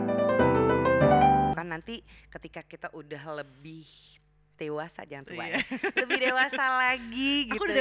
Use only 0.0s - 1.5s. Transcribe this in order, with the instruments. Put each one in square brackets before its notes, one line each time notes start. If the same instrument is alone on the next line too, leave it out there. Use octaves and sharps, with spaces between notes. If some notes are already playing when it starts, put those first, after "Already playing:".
Already playing: [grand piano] A2 G3 B3
D5
D5
C5
E2 C3 E3 G3 B4
A4
B4
C5
D2 D3 G3 B3 D5
F#5
G5